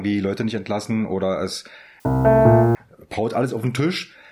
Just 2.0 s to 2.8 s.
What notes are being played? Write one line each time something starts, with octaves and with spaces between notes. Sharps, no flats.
C2
A3
A#2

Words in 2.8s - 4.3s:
baut alles auf den Tisch,